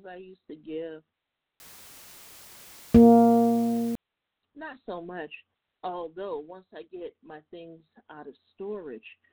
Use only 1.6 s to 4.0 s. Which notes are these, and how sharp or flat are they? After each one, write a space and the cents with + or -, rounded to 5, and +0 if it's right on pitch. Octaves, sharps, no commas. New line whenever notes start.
A#3 +0